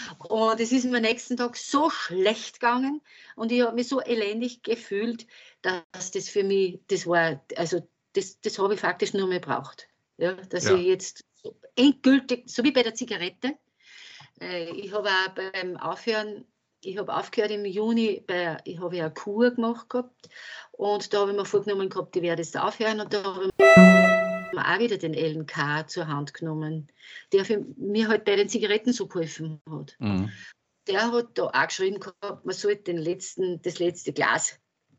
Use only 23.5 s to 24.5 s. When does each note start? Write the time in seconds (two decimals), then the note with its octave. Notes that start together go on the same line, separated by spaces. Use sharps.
23.60 G4 E5
23.77 F#3